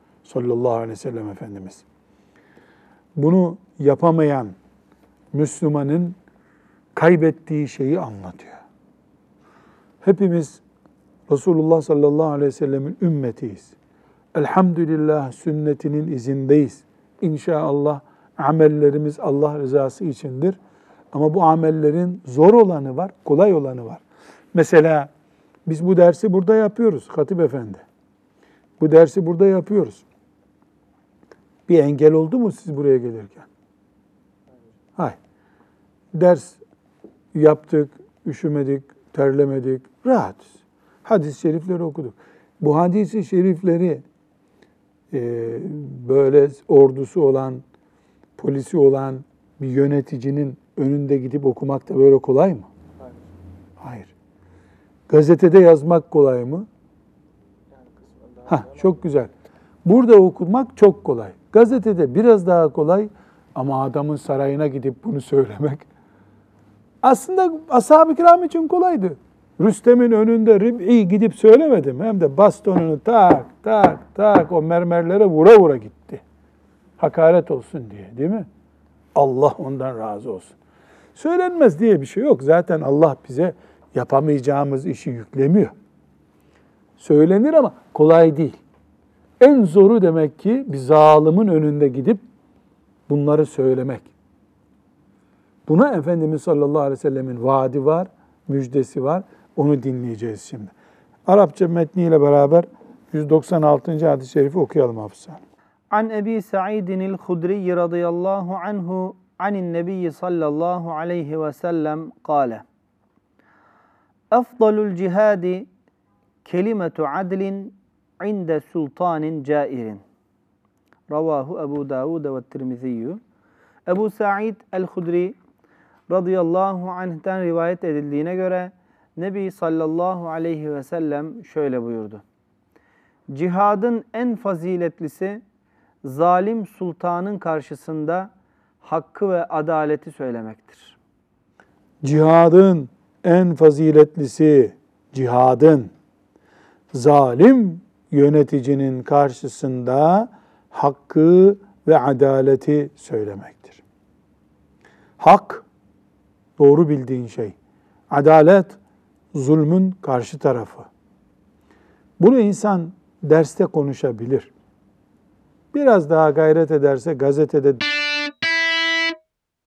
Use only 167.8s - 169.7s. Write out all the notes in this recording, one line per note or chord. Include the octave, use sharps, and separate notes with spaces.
D4
E4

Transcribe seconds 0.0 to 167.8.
sallallahu aleyhi ve sellem Efendimiz. Bunu yapamayan Müslümanın kaybettiği şeyi anlatıyor. Hepimiz Resulullah sallallahu aleyhi ve sellemin ümmetiyiz. Elhamdülillah sünnetinin izindeyiz. İnşallah amellerimiz Allah rızası içindir. Ama bu amellerin zor olanı var, kolay olanı var. Mesela biz bu dersi burada yapıyoruz Hatip Efendi. Bu dersi burada yapıyoruz. Bir engel oldu mu siz buraya gelirken? Hayır. Ders yaptık, üşümedik, terlemedik, rahatız. Hadis-i şerifleri okuduk. Bu hadis-i şerifleri e, böyle ordusu olan, polisi olan bir yöneticinin önünde gidip okumak da böyle kolay mı? Hayır. Hayır. Gazetede yazmak kolay mı? Ha, çok güzel. Burada okumak çok kolay. Gazetede biraz daha kolay ama adamın sarayına gidip bunu söylemek aslında ashab-ı kiram için kolaydı. Rüstem'in önünde Rib'i gidip söylemedim. Hem de bastonunu tak tak tak o mermerlere vura vura gitti. Hakaret olsun diye değil mi? Allah ondan razı olsun. Söylenmez diye bir şey yok. Zaten Allah bize yapamayacağımız işi yüklemiyor. Söylenir ama kolay değil. En zoru demek ki bir zalimin önünde gidip bunları söylemek. Buna Efendimiz sallallahu aleyhi ve sellemin vaadi var, müjdesi var. Onu dinleyeceğiz şimdi. Arapça metniyle beraber 196. hadis-i şerifi okuyalım Hafsa. An Ebi Sa'idin el-Hudri radıyallahu anhu anin Nebiyyi sallallahu aleyhi ve sellem kâle. Efdalul cihadi kelimetu adlin inde sultanin cairin. Ravahu Ebu Davud ve Tirmiziyyü. Ebu Sa'id el-Hudri radıyallahu anh'ten rivayet edildiğine göre Nebi sallallahu aleyhi ve sellem şöyle buyurdu. Cihadın en faziletlisi zalim sultanın karşısında hakkı ve adaleti söylemektir. Cihadın en faziletlisi cihadın zalim yöneticinin karşısında hakkı ve adaleti söylemektir. Hak doğru bildiğin şey. Adalet zulmün karşı tarafı. Bunu insan derste konuşabilir. Biraz daha gayret ederse gazetede,